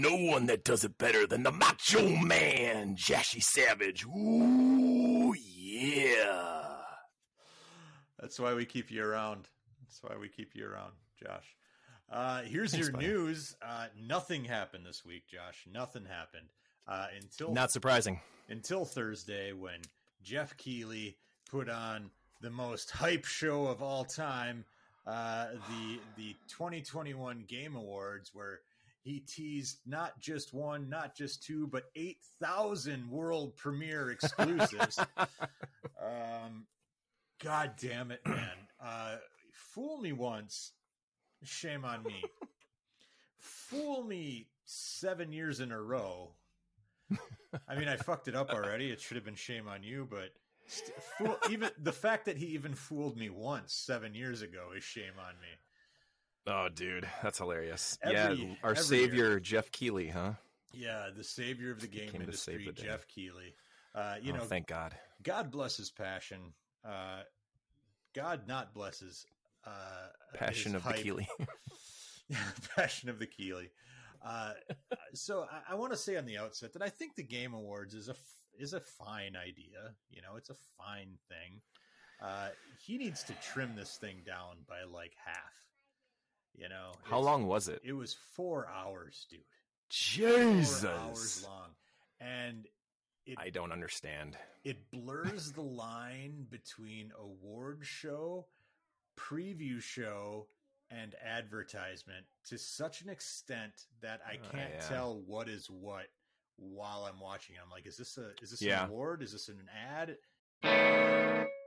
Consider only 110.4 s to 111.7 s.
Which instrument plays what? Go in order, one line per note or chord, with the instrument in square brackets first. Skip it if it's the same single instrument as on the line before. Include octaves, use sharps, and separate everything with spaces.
[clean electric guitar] D#3 A3 B3 [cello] C#5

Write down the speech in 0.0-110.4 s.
no one that does it better than the Macho Man, Jashie Savage. Ooh, yeah. That's why we keep you around. That's why we keep you around, Josh. Uh, here's Thanks, your buddy. news. Uh, nothing happened this week, Josh. Nothing happened uh, until Not surprising. until Thursday when Geoff Keighley put on the most hype show of all time, uh, the the 2021 Game Awards, where he teased not just one, not just two, but 8,000 world premiere exclusives. um, God damn it, man! Uh, fool me once, shame on me. Fool me seven years in a row. I mean, I fucked it up already. It should have been shame on you, but st- fool, even the fact that he even fooled me once seven years ago is shame on me. Oh, dude, that's hilarious. Every- yeah, our savior, Geoff Keighley, huh? Yeah, the savior of the game Came industry, the. Geoff Keighley. Uh, you oh, know, thank God. God bless his passion. Uh, God not blesses uh, Passion of the hype. Keighley. Passion of the Keighley. Uh, so I, I want to say on the outset that I think the Game Awards is a is a fine idea. You know, it's a fine thing. Uh, he needs to trim this thing down by like half. You know, How long was it? It was four hours, dude. Jesus. Four hours long, and it I don't understand. it blurs the line between award show, preview show, and advertisement to such an extent that I Oh, can't yeah. tell what is what while I'm watching. I'm like, is this a is this Yeah. an award? Is this an ad?